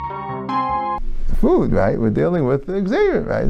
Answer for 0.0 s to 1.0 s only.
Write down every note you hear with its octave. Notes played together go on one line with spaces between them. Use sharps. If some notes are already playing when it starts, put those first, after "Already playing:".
Already playing: C#2 A#5 C#6
G3
C3
C4 G#5 C6
C#2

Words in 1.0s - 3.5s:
food, right? We're dealing with the xer, right?